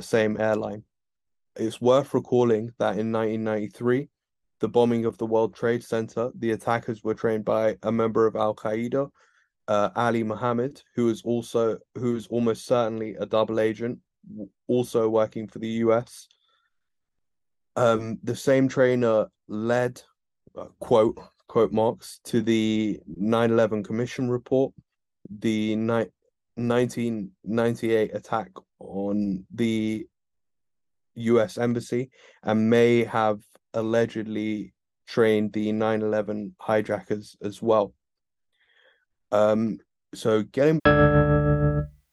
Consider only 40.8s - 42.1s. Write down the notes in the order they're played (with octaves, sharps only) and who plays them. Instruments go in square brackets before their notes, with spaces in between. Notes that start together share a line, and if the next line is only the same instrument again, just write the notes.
[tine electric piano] G1 C#2 D3 D5 E6 G#6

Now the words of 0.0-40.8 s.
same airline. It's worth recalling that in 1993, the bombing of the World Trade Center, the attackers were trained by a member of Al Qaeda, uh, Ali Mohammed, who is also who is almost certainly a double agent, also working for the US. Um, the same trainer led uh, quote quote marks to the 9/11 Commission report, the ni- 1998 attack on the US Embassy and may have allegedly trained the 9 11 hijackers as well. Um, so, getting